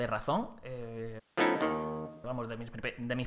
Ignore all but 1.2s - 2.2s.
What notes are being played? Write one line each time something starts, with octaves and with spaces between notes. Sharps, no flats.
F3 A3 B3 C#4 D#4 E4
D#2 D#3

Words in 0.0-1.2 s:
de razón. Eh,